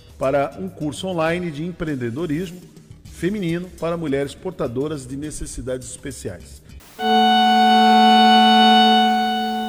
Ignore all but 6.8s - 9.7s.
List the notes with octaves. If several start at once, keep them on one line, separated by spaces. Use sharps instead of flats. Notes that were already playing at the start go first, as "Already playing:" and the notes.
A3 F#5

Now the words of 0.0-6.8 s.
para um curso online de empreendedorismo feminino para mulheres portadoras de necessidades especiais.